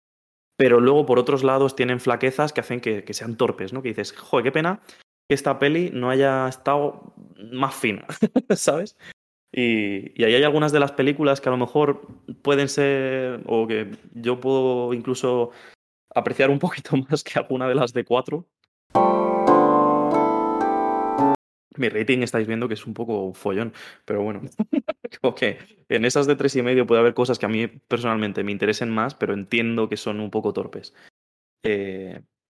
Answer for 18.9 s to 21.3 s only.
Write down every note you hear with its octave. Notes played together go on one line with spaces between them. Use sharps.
F3 G3 A3 G5
D3 B3 F4 C5
E4 A4
G4
C#3 A5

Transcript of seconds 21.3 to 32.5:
Mi rating estáis viendo que es un poco follón, pero bueno, como que en esas de tres y medio puede haber cosas que a mí personalmente me interesen más, pero entiendo que son un poco torpes. Eh,